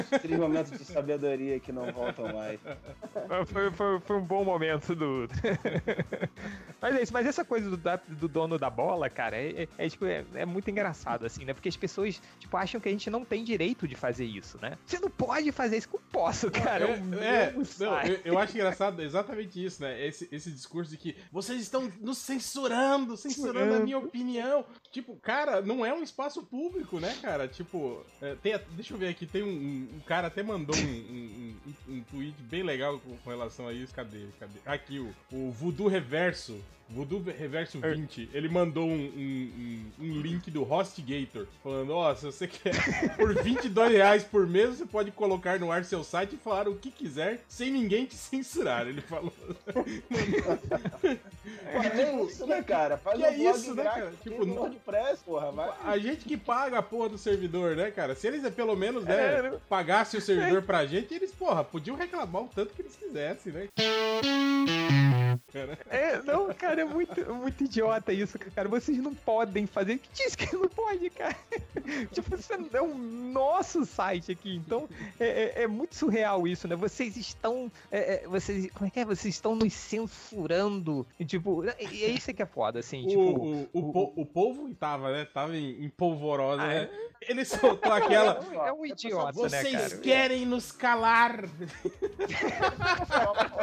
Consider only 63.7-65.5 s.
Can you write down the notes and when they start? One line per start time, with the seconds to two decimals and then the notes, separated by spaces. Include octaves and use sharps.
63.79 A3
64.23 C#4
64.68 E3
64.90 C#3
65.12 B2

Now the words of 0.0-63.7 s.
Aqueles momentos de sabedoria que não voltam mais. Foi, foi- foi um bom momento do. mas é isso, mas essa coisa do, do dono da bola, cara, é, é- é, tipo, é- é muito engraçado, assim, né? Porque as pessoas, tipo, acham que a gente não tem direito de fazer isso, né? Você não pode fazer isso que eu posso, cara. É, é, não, eu, eu acho engraçado exatamente isso, né? Esse, esse discurso de que vocês estão nos censurando, censurando a minha opinião. Tipo, cara, não é um espaço público, né, cara? Tipo, é, tem a- deixa eu ver aqui, tem um, um- cara até mandou um- um tweet bem legal com, com relação a isso. Cadê? Cadê? Aqui, o, o Voodoo Reverso. Voodoo Reverso 20, ele mandou um, um- um- um link do HostGator, falando, ó, se você quer por 22 reais por mês, você pode colocar no ar seu site e falar o que quiser, sem ninguém te censurar, ele falou. Pô, é isso, né, cara? Faz que um é isso, né, cara? Tipo, no WordPress, porra. Vai. A gente que paga a porra do servidor, né, cara? Se eles pelo menos É, né, né? pagassem o servidor pra gente, eles, porra, podiam reclamar o tanto que eles quisessem, né,